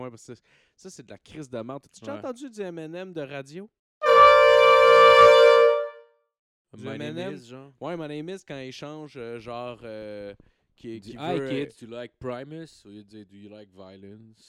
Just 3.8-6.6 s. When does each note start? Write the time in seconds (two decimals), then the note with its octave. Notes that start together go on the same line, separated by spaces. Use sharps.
4.04 A#4 C5 D5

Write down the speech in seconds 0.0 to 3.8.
Ouais, parce que ça, c'est de la crise de merde. T'as-tu déjà Ouais. entendu du M&M de radio?